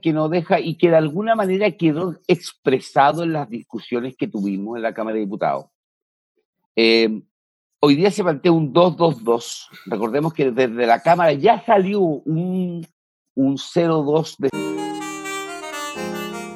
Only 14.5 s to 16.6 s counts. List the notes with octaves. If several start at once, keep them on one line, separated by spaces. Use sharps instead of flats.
D#3 G3 A#4
G#4
G#4
G4
G4
F4
D#4
D4
F3 G#3 C4
D4
A#3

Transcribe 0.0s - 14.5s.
que no deja y que de alguna manera quedó expresado en las discusiones que tuvimos en la Cámara de Diputados eh, hoy día se plantea un 2-2-2. Recordemos que desde la Cámara ya salió un, un 0-2 de